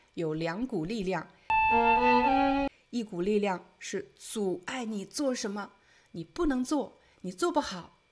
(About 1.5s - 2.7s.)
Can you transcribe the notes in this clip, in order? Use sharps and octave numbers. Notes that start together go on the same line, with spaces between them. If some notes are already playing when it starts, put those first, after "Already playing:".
Already playing: A5
A#3
B3
C#4 G5